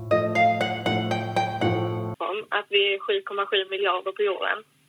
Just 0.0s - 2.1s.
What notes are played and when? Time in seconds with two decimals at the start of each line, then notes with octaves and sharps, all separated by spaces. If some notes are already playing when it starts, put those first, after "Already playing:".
Already playing: A2 F3
0.11 A2 F3 A3 D#5
0.35 F5
0.61 F#5
0.86 A2 F3 A3 F#5
1.11 G5
1.36 G5
1.61 A2 F3 A3 F#5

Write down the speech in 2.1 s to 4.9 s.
från, att vi är 7,7 miljarder på jorden,